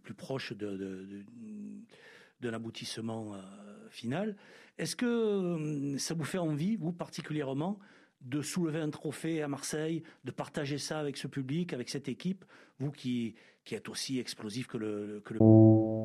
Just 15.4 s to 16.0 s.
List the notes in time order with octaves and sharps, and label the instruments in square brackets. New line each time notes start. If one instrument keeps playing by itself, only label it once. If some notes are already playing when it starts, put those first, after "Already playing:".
Already playing: [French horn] A2